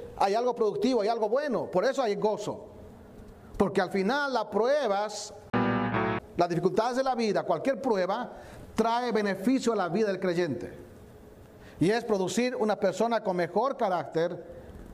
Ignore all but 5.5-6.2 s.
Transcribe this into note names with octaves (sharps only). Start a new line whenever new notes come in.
B1 A#2 G3 B3
B1 A2 F#3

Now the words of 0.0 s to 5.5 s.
Hay algo productivo, hay algo bueno. Por eso hay gozo. Porque al final las pruebas,